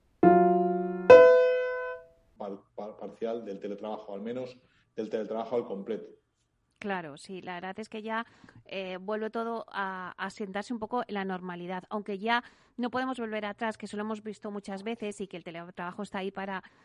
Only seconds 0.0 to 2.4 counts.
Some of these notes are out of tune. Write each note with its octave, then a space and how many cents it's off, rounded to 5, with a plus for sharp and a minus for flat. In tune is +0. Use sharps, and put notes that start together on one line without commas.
F#3 +0 F4 +0
B4 +30 E5 +0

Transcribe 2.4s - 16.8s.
parcial del teletrabajo, al menos del teletrabajo al completo. Claro, sí, la verdad es que ya eh, vuelve todo a, a, sentarse un poco en la normalidad, aunque ya no podemos volver atrás, que eso lo hemos visto muchas veces y que el teletrabajo está ahí para,